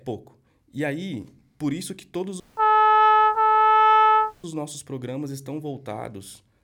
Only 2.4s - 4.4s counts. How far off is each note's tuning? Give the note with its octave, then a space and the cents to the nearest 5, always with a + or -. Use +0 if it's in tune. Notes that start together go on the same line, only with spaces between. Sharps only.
A4 -35
A4 -25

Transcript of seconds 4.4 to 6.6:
os nossos programas estão voltados